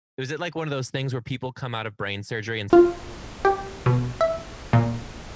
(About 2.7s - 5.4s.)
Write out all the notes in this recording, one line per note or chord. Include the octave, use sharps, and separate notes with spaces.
F4
G4
B2
E5
A#2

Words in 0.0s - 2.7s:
Was it like one of those things where people come out of brain surgery and